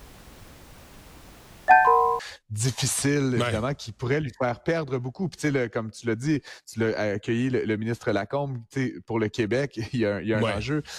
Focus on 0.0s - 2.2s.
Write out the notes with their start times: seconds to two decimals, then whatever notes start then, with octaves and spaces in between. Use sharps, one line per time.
1.68 D#5 F#5 A5 G6 A6
1.85 A#4 B5 C6